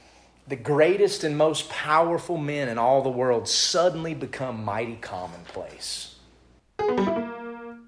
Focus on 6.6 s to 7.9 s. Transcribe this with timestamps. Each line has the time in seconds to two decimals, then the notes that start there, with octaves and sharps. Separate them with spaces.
6.79 G#4
6.88 B3
6.98 G3
7.07 E4
7.16 A#3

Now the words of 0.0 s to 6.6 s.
the greatest and most powerful men in all the world suddenly become mighty commonplace.